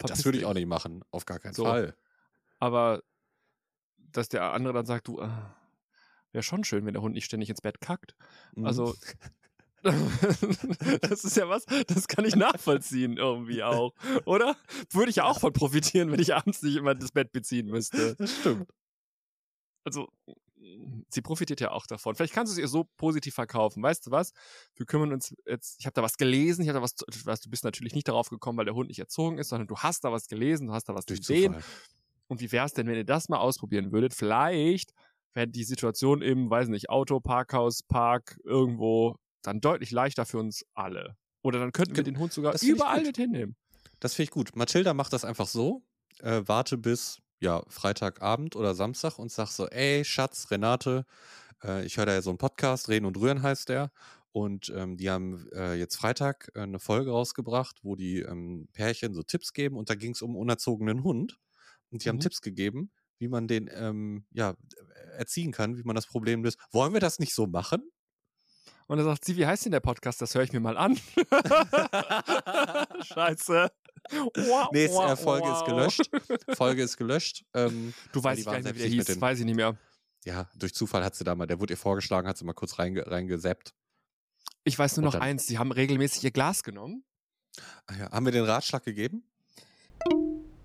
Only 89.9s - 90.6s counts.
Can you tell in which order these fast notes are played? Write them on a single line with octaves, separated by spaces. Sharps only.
E5 F4 D#4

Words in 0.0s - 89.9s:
Das würde ich auch nicht machen, auf gar keinen so. Fall. Aber dass der andere dann sagt, du, äh, wäre schon schön, wenn der Hund nicht ständig ins Bett kackt. Mhm. Also, das ist ja was, das kann ich nachvollziehen irgendwie auch, oder? Würde ich ja auch von profitieren, wenn ich abends nicht immer das Bett beziehen müsste. Das stimmt. Also, sie profitiert ja auch davon. Vielleicht kannst du es ihr so positiv verkaufen. Weißt du was? Wir kümmern uns jetzt, ich habe da was gelesen, ich habe da was, was, du bist natürlich nicht darauf gekommen, weil der Hund nicht erzogen ist, sondern du hast da was gelesen, du hast da was Durch gesehen. Zufall. Und wie wäre es denn, wenn ihr das mal ausprobieren würdet? Vielleicht wäre die Situation im, weiß nicht, Auto, Parkhaus, Park, irgendwo dann deutlich leichter für uns alle. Oder dann könnten wir den Hund sogar überall mit hinnehmen. Das finde ich gut. Mathilda macht das einfach so. Äh, warte bis ja Freitagabend oder Samstag und sag so, ey Schatz, Renate, äh, ich höre da ja so einen Podcast, Reden und Rühren heißt der. Und ähm, die haben äh, jetzt Freitag äh, eine Folge rausgebracht, wo die ähm, Pärchen so Tipps geben und da ging es um einen unerzogenen Hund. Und die mhm. haben Tipps gegeben, wie man den ähm, ja, erziehen kann, wie man das Problem löst. Wollen wir das nicht so machen? Und dann sagt sie, wie heißt denn der Podcast? Das höre ich mir mal an. Scheiße. Nee, wow, Folge ist gelöscht. Folge ist gelöscht. Ähm, du weißt gar nicht mehr, wie der hieß. Den, weiß ich nicht mehr. Ja, durch Zufall hat sie da mal, der wurde ihr vorgeschlagen, hat sie mal kurz reinge, reingesappt. Ich weiß nur noch dann, eins, sie haben regelmäßig ihr Glas genommen. Ah ja, haben wir den Ratschlag gegeben?